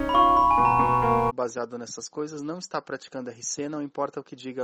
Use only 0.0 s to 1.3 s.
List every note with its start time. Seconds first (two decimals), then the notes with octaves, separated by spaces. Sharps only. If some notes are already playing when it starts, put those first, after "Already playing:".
Already playing: C#4 D#4
0.09 B5
0.14 F4 C#6
0.36 F4 B5
0.51 G#5
0.58 B2
0.65 A#5
0.79 B2
1.02 A#3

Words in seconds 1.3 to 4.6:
baseado nessas coisas não está praticando RC, não importa o que diga